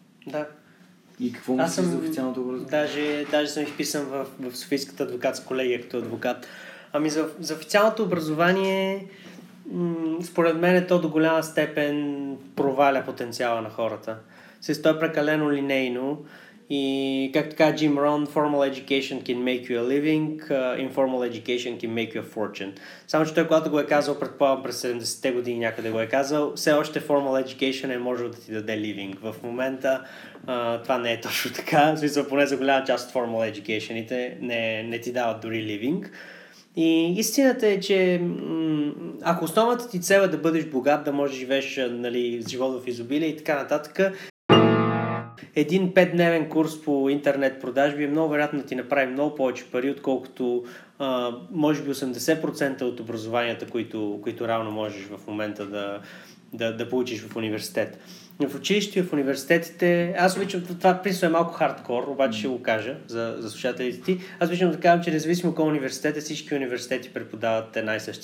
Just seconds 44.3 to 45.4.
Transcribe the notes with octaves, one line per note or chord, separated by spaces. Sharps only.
A#2 E3 F#3 A3 D#6 F7